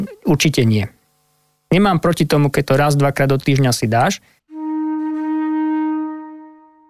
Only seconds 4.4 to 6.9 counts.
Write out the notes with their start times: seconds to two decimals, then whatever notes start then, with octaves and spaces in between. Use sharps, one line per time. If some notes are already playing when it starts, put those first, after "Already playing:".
4.50 D#4
4.98 D#4
5.13 D#4